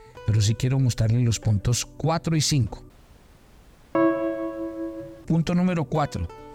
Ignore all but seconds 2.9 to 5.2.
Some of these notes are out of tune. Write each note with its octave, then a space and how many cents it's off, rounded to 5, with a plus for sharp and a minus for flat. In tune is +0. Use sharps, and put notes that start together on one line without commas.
E4 +0 C#5 -10